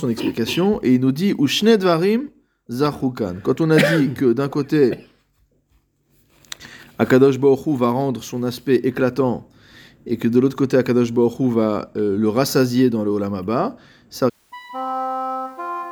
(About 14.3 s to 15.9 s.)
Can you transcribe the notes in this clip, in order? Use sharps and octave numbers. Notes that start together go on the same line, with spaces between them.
B5
C4
F4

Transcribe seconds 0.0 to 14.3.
son explication et il nous dit Ushned Varim Zachukan. Quand on a dit que d'un côté, Akadosh Baruch va rendre son aspect éclatant et que de l'autre côté, Akadosh Baruch va euh, le rassasier dans le Olamaba, ça